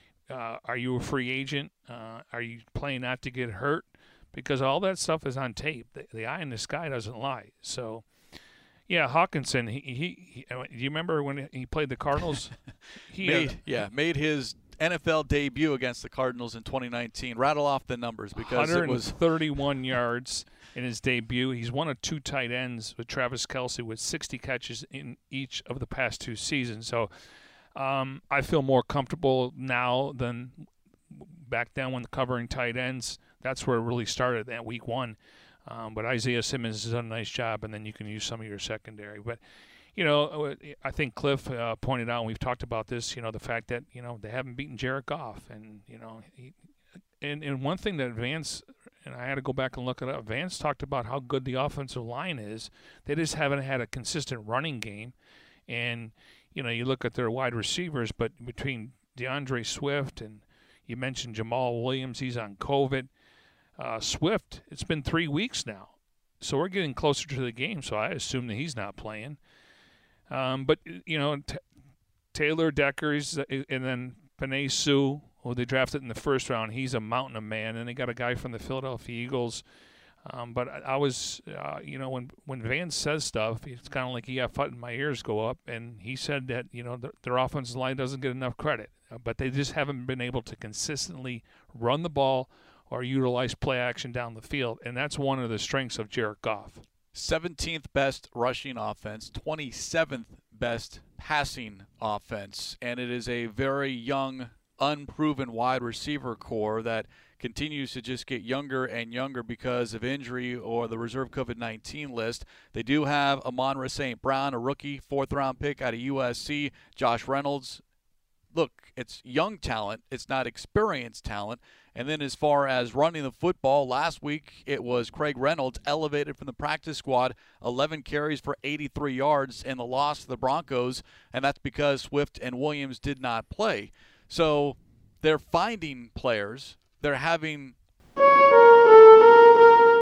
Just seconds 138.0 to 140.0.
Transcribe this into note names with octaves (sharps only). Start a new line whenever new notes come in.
C#5
A#4
A4
A#4
A#4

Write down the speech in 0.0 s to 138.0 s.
uh, are you a free agent? Uh, are you playing not to get hurt? Because all that stuff is on tape. The, the eye in the sky doesn't lie. So, yeah, Hockenson. He, he, he do you remember when he played the Cardinals? He made, had, yeah made his NFL debut against the Cardinals in 2019. Rattle off the numbers because it was 31 yards in his debut. He's one of two tight ends with Travis Kelce with 60 catches in each of the past two seasons. So um, I feel more comfortable now than back then when covering tight ends. That's where it really started that week one. Um, but Isaiah Simmons has done a nice job, and then you can use some of your secondary. But you know, I think Kliff uh, pointed out, and we've talked about this. You know, the fact that you know they haven't beaten Jared Goff, and you know, he, and and one thing that Vance and I had to go back and look it up. Vance talked about how good the offensive line is. They just haven't had a consistent running game, and you know, you look at their wide receivers, but between D'Andre Swift and you mentioned Jamaal Williams, he's on COVID. Uh, Swift, it's been three weeks now, so we're getting closer to the game. So I assume that he's not playing. Um, but you know, t- Taylor Decker's, uh, and then Penei Sewell, who they drafted in the first round, he's a mountain of man. And they got a guy from the Philadelphia Eagles um, but I, I was, uh, you know, when when Vance says stuff, it's kind of like he got and my ears go up. And he said that you know their, their offensive line doesn't get enough credit, uh, but they just haven't been able to consistently run the ball or utilize play action down the field, and that's one of the strengths of Jared Goff. 17th best rushing offense, 27th best passing offense, and it is a very young, unproven wide receiver corps that continues to just get younger and younger because of injury or the reserve COVID 19 list. They do have Amon St. Brown, a rookie, fourth round pick out of USC, Josh Reynolds. Look, it's young talent, it's not experienced talent. And then, as far as running the football, last week it was Craig Reynolds elevated from the practice squad, 11 carries for 83 yards in the loss to the Broncos, and that's because Swift and Williams did not play. So they're finding players they're having